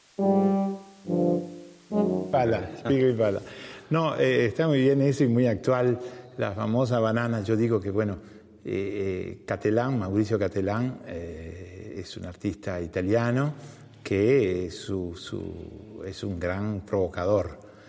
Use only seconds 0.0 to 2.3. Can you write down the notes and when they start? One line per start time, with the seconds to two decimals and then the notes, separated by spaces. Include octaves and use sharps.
0.20 G#2 F3 G3
1.06 G2 D3 F3
1.91 F#2 D#3 F#3 G#3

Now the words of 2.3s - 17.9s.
pala, pico y pala. No, eh, está muy bien eso y muy actual. La famosa banana, yo digo que, bueno, eh, eh, Catalán, Mauricio Catalán, eh, es un artista italiano que su- su- es un gran provocador.